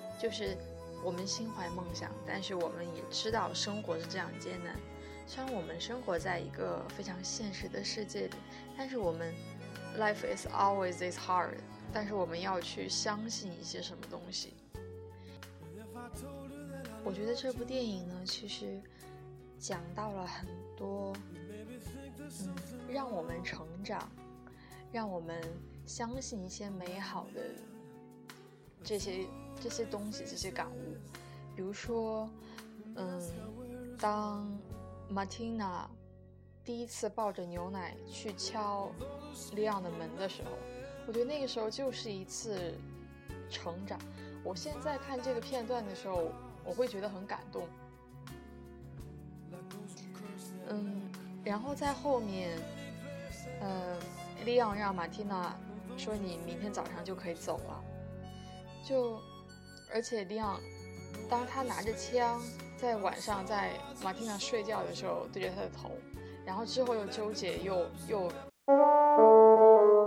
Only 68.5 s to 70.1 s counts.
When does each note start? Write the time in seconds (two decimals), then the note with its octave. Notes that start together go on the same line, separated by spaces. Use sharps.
68.68 C#4
68.78 D4
69.18 A3
69.56 A3
69.76 G#3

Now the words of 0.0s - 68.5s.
就是我们心怀梦想，但是我们也知道生活是这样艰难。虽然我们生活在一个非常现实的世界里，但是我们 life is always is hard。但是我们要去相信一些什么东西。我觉得这部电影呢，其实讲到了很多，嗯，让我们成长，让我们相信一些美好的这些这些东西，这些感悟。比如说，嗯，当 Martina 第一次抱着牛奶去敲利昂的门的时候，我觉得那个时候就是一次成长。我现在看这个片段的时候，我会觉得很感动。嗯，然后在后面，呃，利昂让马蒂娜说：“你明天早上就可以走了。”就，而且利昂，当他拿着枪在晚上在马蒂娜睡觉的时候对着他的头，然后之后又纠结，又又